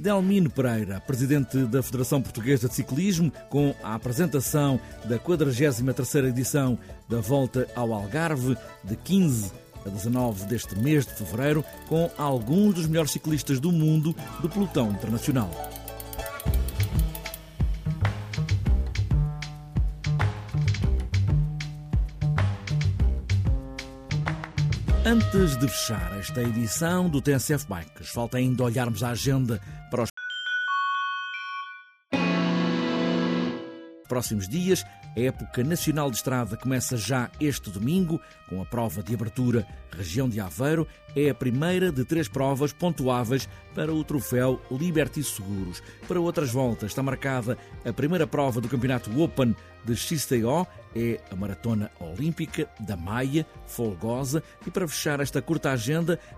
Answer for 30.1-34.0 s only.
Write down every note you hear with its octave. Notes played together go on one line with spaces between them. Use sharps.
F#6
G7
F#6
C#6
F#6
D7
B2 F3 A3 C#4 E4 B4